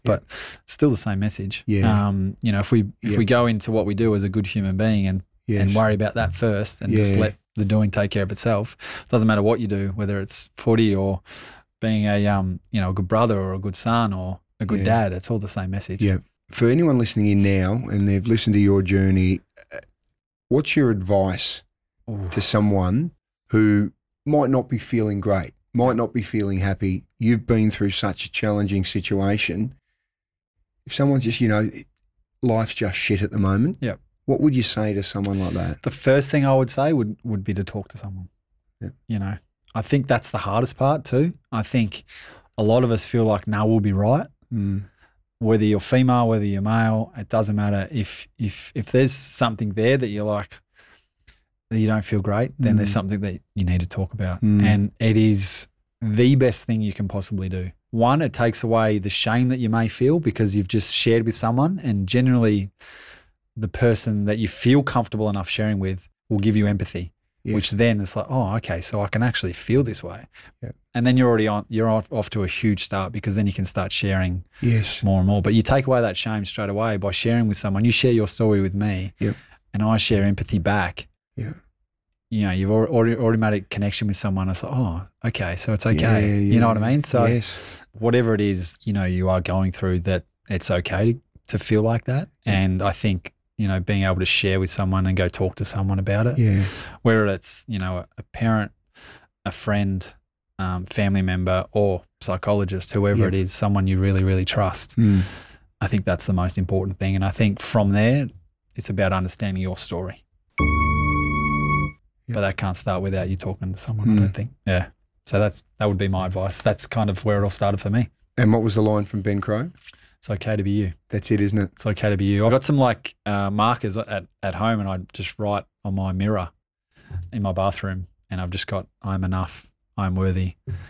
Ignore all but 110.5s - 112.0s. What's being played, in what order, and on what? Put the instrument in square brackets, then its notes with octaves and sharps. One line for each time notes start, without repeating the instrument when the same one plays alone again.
[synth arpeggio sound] G1 D2 C#6 C#7